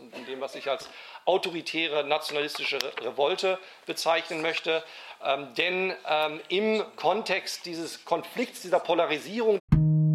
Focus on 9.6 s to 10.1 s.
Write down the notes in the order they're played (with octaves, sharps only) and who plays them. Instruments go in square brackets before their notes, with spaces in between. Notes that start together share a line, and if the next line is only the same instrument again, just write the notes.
[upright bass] D#3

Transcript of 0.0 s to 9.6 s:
und in dem, was ich als autoritäre nationalistische Revolte bezeichnen möchte. Ähm, denn ähm, im Kontext dieses Konflikts, dieser Polarisierung,